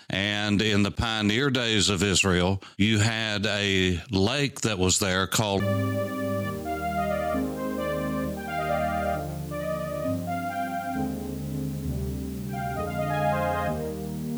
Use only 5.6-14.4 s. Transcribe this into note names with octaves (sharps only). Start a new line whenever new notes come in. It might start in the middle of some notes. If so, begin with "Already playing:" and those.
Already playing: G#2 G3 C4 D5
D#2 D#3 G3 D5
F5
F5
D#5
D5
D#2 D#3 G#3 C4 D5
C5
D5
D#2 D#3 G3
G5
F5
D#5
D5
D#2 D3 F3
D5
D#5
G2 F3 C4 D#5
F5
G5
D#2 D3 G#3 C4
D2 C3 G3
G5
F5
F2 D3 G#3 D#5
F5
D#5
G#5
F5
C5
D#5
D#2 D#3 G3 A#3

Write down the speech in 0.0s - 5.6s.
And in the pioneer days of Israel, you had a lake that was there called